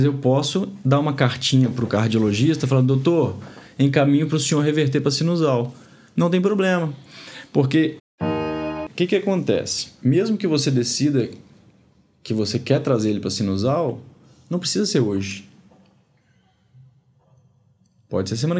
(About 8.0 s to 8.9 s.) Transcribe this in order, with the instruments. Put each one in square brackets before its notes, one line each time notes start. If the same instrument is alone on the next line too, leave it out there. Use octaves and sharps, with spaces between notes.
[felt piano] D#2 [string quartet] D#4 G#5